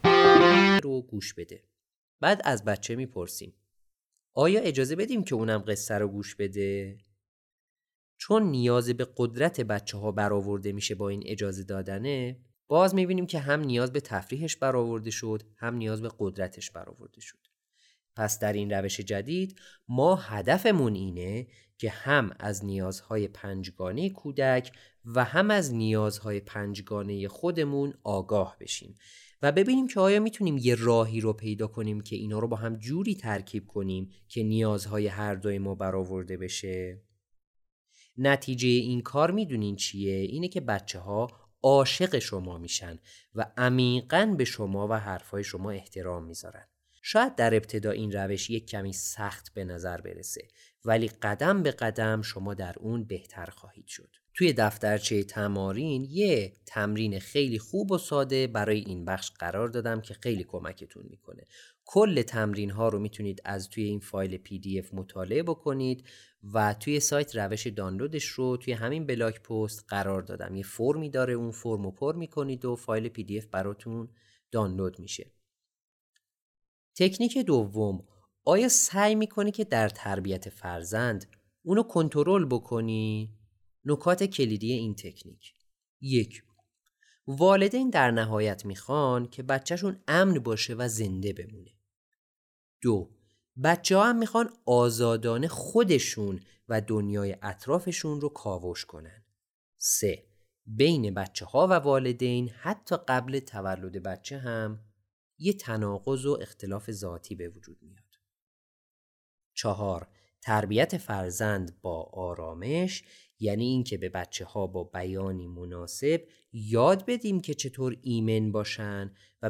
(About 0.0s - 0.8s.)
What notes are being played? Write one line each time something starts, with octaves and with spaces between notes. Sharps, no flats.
F3 G4
G4
F4
F3
G3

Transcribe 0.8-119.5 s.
رو گوش بده. بعد از بچه می‌پرسیم آیا اجازه بدیم که اونم قصه رو گوش بده؟ چون نیاز به قدرت بچه ها برآورده میشه با این اجازه دادنه باز می‌بینیم که هم نیاز به تفریحش برآورده شد هم نیاز به قدرتش برآورده شد پس در این روش جدید ما هدفمون اینه که هم از نیازهای پنجگانه کودک و هم از نیازهای پنجگانه خودمون آگاه بشیم و ببینیم که آیا می‌تونیم یه راهی رو پیدا کنیم که اینا رو با هم جوری ترکیب کنیم که نیازهای هر دوی ما برآورده بشه. نتیجه این کار می‌دونین چیه؟ اینه که بچه ها عاشق شما میشن و عمیقا به شما و حرفهای شما احترام می‌ذارن. شاید در ابتدا این روش یک کمی سخت به نظر برسه ولی قدم به قدم شما در اون بهتر خواهید شد. توی دفترچه تمارین یه تمرین خیلی خوب و ساده برای این بخش قرار دادم که خیلی کمکتون می‌کنه. کل تمرین ها رو می‌تونید از توی این فایل پی دی اف مطالعه بکنید و توی سایت روش دانلودش رو توی همین blog post قرار دادم. یه فرمی داره اون فرم رو پر می‌کنید و فایل PDF براتون دانلود میشه. تکنیک دوم آیا سعی می‌کنی که در تربیت فرزند اونو کنترل بکنی؟ نکات کلیدی این تکنیک. یک والدین در نهایت می‌خوان که بچهشون امن باشه و زنده بمونه. دو بچه ها هم می‌خوان آزادانه خودشون و دنیای اطرافشون رو کاوش کنن. سه بین بچه ها و والدین حتی قبل تولد بچه هم یه تناقض و اختلاف ذاتی به وجود میاد. چهار تربیت فرزند با آرامش یعنی اینکه به بچه ها با بیانی مناسب یاد بدیم که چطور ایمن باشن و